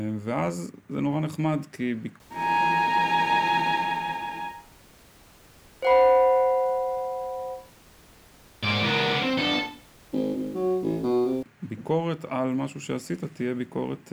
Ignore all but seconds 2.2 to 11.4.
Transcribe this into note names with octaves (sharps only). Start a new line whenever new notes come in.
G#5 A#5
C5 F#5 B5
G#2 A#3 D5
C#2 B3 D4 A#4
C4
B3 D4 A4
G#1
G#1
F#3
A1
B2
C3